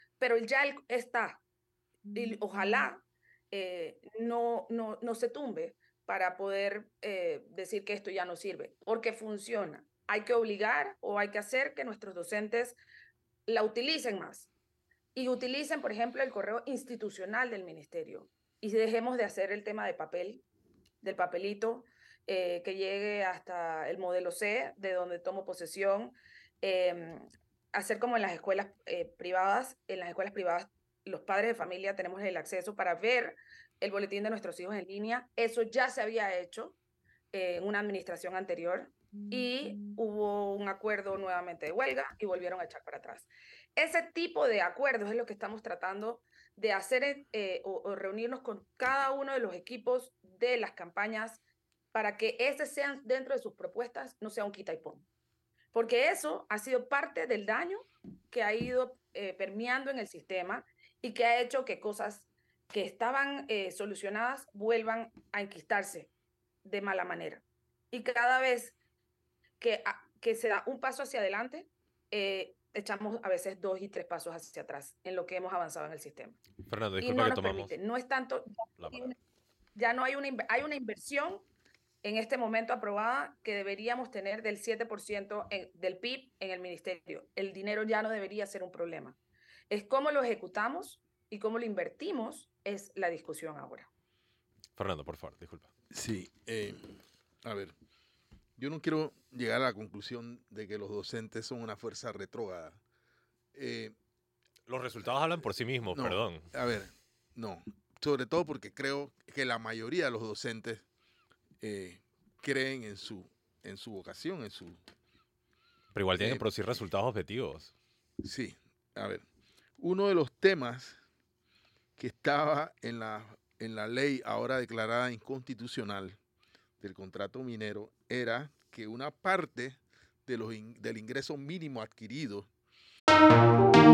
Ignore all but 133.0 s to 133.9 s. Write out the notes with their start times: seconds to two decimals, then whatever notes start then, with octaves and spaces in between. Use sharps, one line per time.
133.08 D#4 E6
133.30 A#2
133.58 G4
133.74 D#3 A#3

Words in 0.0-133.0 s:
pero ya está. Y ojalá eh, no, no, no se tumbe para poder eh, decir que esto ya no sirve, porque funciona. Hay que obligar o hay que hacer que nuestros docentes la utilicen más y utilicen, por ejemplo, el correo institucional del ministerio y dejemos de hacer el tema de papel, del papelito, eh, que llegue hasta el modelo C, de donde tomo posesión, em, hacer como en las escuelas eh, privadas, en las escuelas privadas los padres de familia tenemos el acceso para ver el boletín de nuestros hijos en línea. Eso ya se había hecho en una administración anterior y hubo un acuerdo nuevamente de huelga y volvieron a echar para atrás. Ese tipo de acuerdos es lo que estamos tratando de hacer eh, o, reunirnos con cada uno de los equipos de las campañas para que ese sean dentro de sus propuestas, no sea un quita y pon. Porque eso ha sido parte del daño que ha ido eh, permeando en el sistema y que ha hecho que cosas que estaban eh, solucionadas vuelvan a enquistarse de mala manera. Y cada vez que, que se da un paso hacia adelante, eh, echamos a veces dos y tres pasos hacia atrás en lo que hemos avanzado en el sistema. Fernando, disculpa no que tomamos. No es tanto, ya no hay una, hay una inversión en este momento aprobada que deberíamos tener del 7% del PIB en el ministerio. El dinero ya no debería ser un problema. Es cómo lo ejecutamos y cómo lo invertimos es la discusión ahora. Fernando, por favor, disculpa. Sí, eh, a ver, yo no quiero llegar a la conclusión de que los docentes son una fuerza retrógrada. Eh, los resultados hablan por sí mismos, perdón. A ver, no, sobre todo porque creo que la mayoría de los docentes eh, creen en su, en su vocación, en su... Pero igual tienen que producir resultados objetivos. Sí, a ver, uno de los temas que estaba en la, en la ley ahora declarada inconstitucional del contrato minero era que una parte de los del ingreso mínimo adquirido